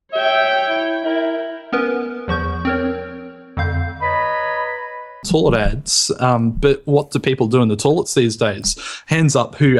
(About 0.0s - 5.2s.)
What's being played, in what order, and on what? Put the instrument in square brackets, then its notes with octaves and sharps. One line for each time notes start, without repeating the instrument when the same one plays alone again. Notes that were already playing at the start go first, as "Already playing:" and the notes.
[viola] C#5 G5 [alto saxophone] E5
[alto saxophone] E4
[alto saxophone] E4 [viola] A#4
[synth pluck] B3 C#4 A#4 B4
E2 F3 C#6 G6
C4 A#4 C#5
F2 D3 F5 G6
[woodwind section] B4 C#5 D#5 A#5 B5